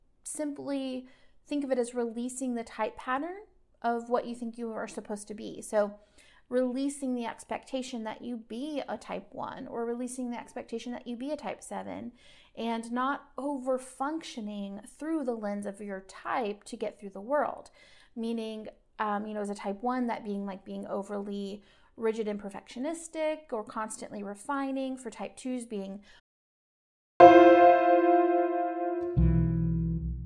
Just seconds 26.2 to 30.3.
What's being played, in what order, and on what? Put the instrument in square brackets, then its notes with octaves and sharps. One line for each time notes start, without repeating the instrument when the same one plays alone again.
[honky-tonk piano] E4 F4 C5
[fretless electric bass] B1 E3